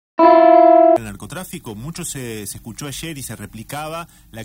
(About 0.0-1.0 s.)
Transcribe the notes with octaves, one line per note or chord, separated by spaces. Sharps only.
E4 F4